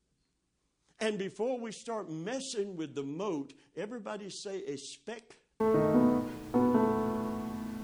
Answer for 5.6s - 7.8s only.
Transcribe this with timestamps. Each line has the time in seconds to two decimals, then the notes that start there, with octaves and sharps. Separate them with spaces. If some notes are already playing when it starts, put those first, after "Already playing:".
Already playing: A3 A4
5.74 D#3 D#4
5.93 B2 B3
6.54 B2 B3
6.74 A3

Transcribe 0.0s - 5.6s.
And before we start messing with the mote, everybody say a speck